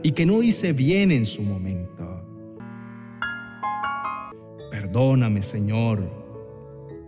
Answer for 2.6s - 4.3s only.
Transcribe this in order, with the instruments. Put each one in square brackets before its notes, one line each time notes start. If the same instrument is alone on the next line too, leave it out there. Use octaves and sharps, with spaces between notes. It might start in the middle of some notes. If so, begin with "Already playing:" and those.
Already playing: [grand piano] A#2 G3
F6 G#6
G#5 C6
C#6 F6
C6 D#6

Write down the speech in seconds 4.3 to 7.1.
Perdóname, Señor.